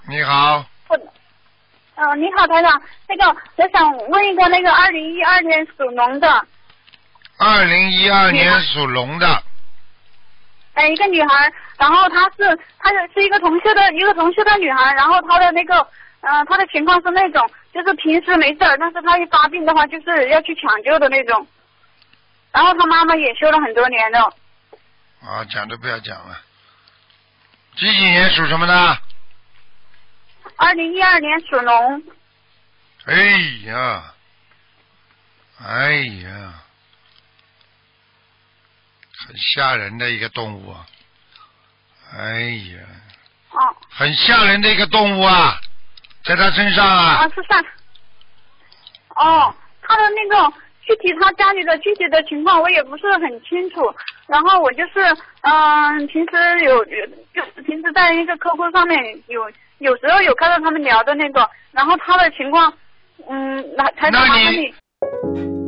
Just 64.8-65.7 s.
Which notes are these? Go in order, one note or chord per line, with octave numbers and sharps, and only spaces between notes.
C#5
B4
F#2 E3 C#4 G#4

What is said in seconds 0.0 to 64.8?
你好。嗯，你好，台长。那个，我想问一个，那个二零一二年属龙的。二零一二年属龙的。哎，一个女孩，然后她是她是是一个同修的一个同修的女孩，然后她的那个，呃，她的情况是那种，就是平时没事儿，但是她一发病的话，就是要去抢救的那种。然后她妈妈也修了很多年了，啊，讲都不要讲了。几几年属什么的？二零一二年属龙，哎呀，哎呀，很吓人的一个动物啊！哎呀，哦，很吓人的一个动物啊，在他身上啊。啊，是上，哦，他的那个具体他家里的具体的情况我也不是很清楚，然后我就是嗯、平时有有就是平时在一个 QQ 上面有有时候有看到他们聊的那个，然后他的情况，嗯，那才那你。